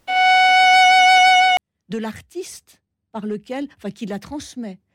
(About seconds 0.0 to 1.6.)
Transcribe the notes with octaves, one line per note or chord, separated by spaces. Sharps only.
F#5